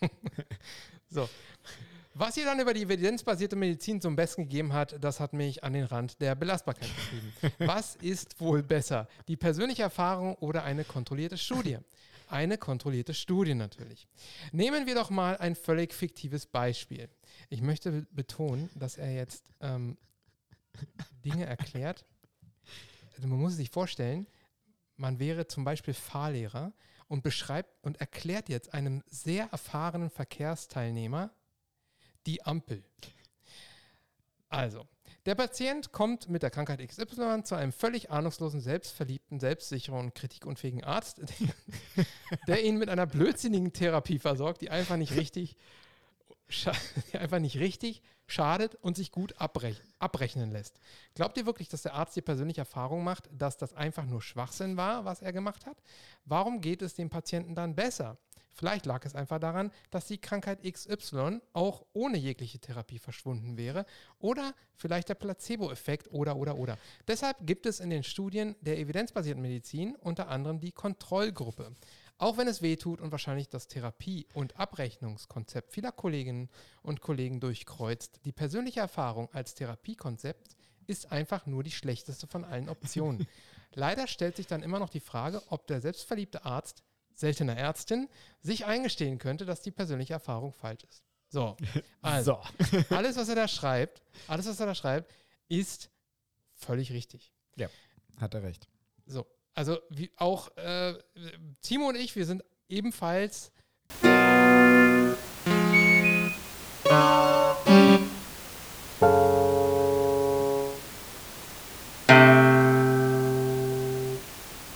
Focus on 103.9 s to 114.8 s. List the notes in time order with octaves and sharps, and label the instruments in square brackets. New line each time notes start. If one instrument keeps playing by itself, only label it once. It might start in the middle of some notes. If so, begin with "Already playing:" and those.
[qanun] B2 F#3 A#4 [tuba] B3 [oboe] F4
[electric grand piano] F3 G#3
[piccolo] C#7
D#7
[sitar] D3 C#5
[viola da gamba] G3 [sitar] C#4
[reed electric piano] F#2 A4 F5 [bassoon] C#3
[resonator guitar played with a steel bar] C3 A3